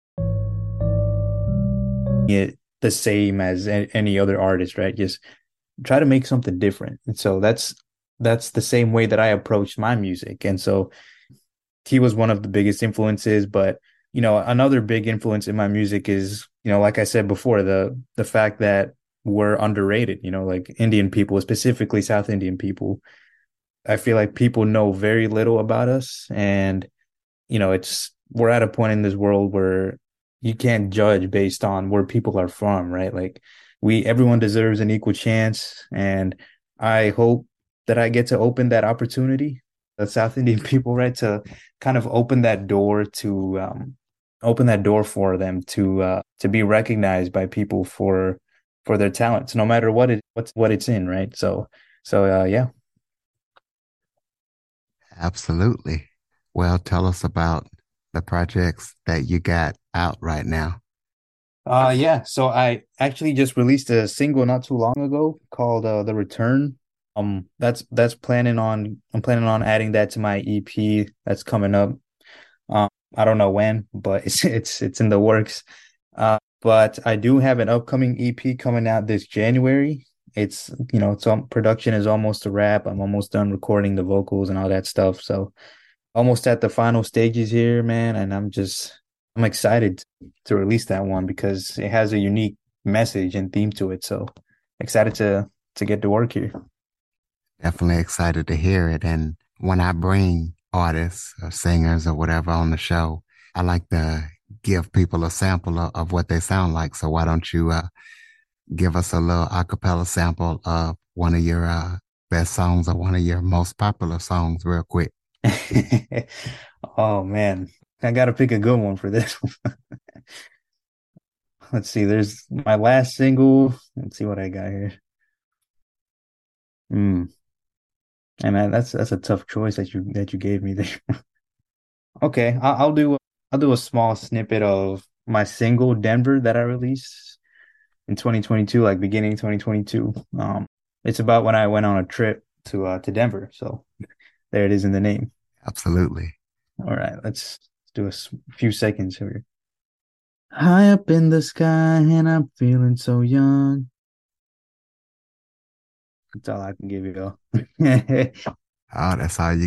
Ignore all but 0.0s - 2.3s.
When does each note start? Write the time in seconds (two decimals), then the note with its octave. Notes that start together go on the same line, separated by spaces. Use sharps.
0.18 G#1 G#2 E3 C#5
0.81 G#1 G#2 E3 D5
1.43 B1 B2 G3
2.06 B2 G3 C#5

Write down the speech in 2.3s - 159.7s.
it the same as any other artist, right? Just try to make something different. And so that's that's the same way that I approached my music. And so he was one of the biggest influences, but you know, another big influence in my music is, you know, like I said before, the the fact that we're underrated, you know, like Indian people, specifically South Indian people. I feel like people know very little about us and you know, it's we're at a point in this world where you can't judge based on where people are from, right? Like we everyone deserves an equal chance and I hope that I get to open that opportunity the South Indian people, right, to kind of open that door to um, open that door for them to uh, to be recognized by people for for their talents, no matter what it what's what it's in, right? So so uh, yeah. Absolutely. Well, tell us about the projects that you got out right now? Uh yeah, so I actually just released a single not too long ago called uh, The Return. Um that's that's planning on I'm planning on adding that to my EP that's coming up. Um I don't know when, but it's it's it's in the works. Uh but I do have an upcoming EP coming out this January. It's you know, so production is almost a wrap. I'm almost done recording the vocals and all that stuff. So almost at the final stages here, man, and I'm just I'm excited to release that one because it has a unique message and theme to it. So excited to to get to work here. Definitely excited to hear it. And when I bring artists or singers or whatever on the show, I like to give people a sample of, of what they sound like. So why don't you uh, give us a little acapella sample of one of your uh, best songs or one of your most popular songs real quick? oh man. I got to pick a good one for this. one. Let's see. There's my last single. Let's see what I got here. Hmm. Hey man, that's that's a tough choice that you that you gave me there. okay, I'll, I'll do I'll do a small snippet of my single Denver that I released in 2022, like beginning 2022. Um, it's about when I went on a trip to uh to Denver. So there it is in the name. Absolutely. All right, let's do a few seconds here. High up in the sky, and I'm feeling so young. That's all I can give you, though. oh, that's all you